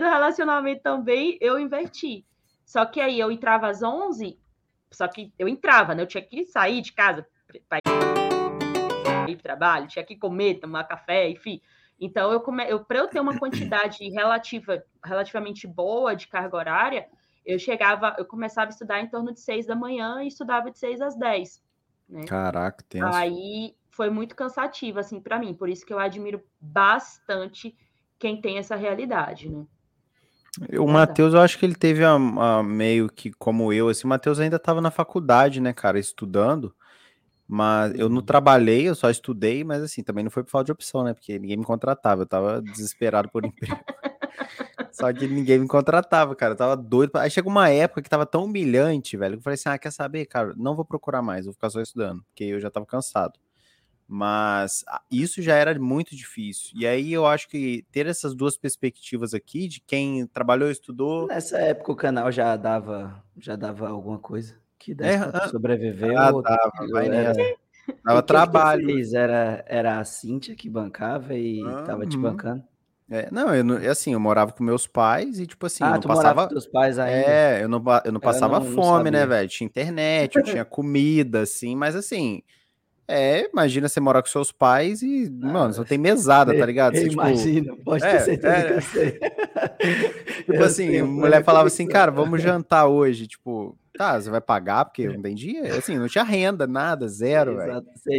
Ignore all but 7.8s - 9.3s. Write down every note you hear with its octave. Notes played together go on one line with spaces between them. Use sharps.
E2 D3 G3 E4
F#4
G4
F#4
D4
F#4
B4
C#3 G3 A#3 C#5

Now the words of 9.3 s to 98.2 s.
ir para o trabalho, tinha que comer, tomar café, enfim. Então, eu, come... eu para eu ter uma quantidade relativa, relativamente boa de carga horária, eu chegava, eu começava a estudar em torno de seis da manhã e estudava de seis às dez. Né? Caraca, tem Aí foi muito cansativo, assim, para mim. Por isso que eu admiro bastante quem tem essa realidade, né? O Matheus, eu acho que ele teve a, a meio que como eu, assim, o Matheus ainda estava na faculdade, né, cara, estudando. Mas eu não uhum. trabalhei, eu só estudei, mas assim, também não foi por falta de opção, né? Porque ninguém me contratava, eu tava desesperado por emprego. só que ninguém me contratava, cara. Eu tava doido. Aí chegou uma época que tava tão humilhante, velho, que eu falei assim: ah, quer saber, cara? Não vou procurar mais, vou ficar só estudando, porque eu já tava cansado. Mas isso já era muito difícil. E aí eu acho que ter essas duas perspectivas aqui, de quem trabalhou e estudou. Nessa época o canal já dava, já dava alguma coisa que desse é, pra sobreviver. Ah, ou... dava, vai era... Dava trabalho. Era, era a Cíntia que bancava e uhum. tava te bancando. É, não, eu não, é assim, eu morava com meus pais e, tipo assim, ah, eu não passava. Com teus pais ainda. É, eu não, eu não passava eu não, fome, né, velho? Tinha internet, eu tinha comida, assim, mas assim. É, imagina você morar com seus pais e, ah, mano, você não tem mesada, tá ligado? Você, tipo, imagina, pode é, ter certeza é, que eu sei. tipo assim, a mulher falava assim, cara, vamos jantar hoje, tipo, Tá, você vai pagar porque não tem dinheiro? Assim, não tinha renda, nada, zero, velho. Sei